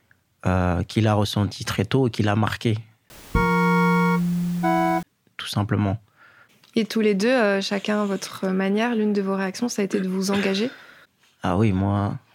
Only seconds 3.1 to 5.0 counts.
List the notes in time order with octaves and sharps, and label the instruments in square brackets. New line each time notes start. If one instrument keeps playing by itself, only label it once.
[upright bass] F3 [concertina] A#4 C#6
[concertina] E4 F#5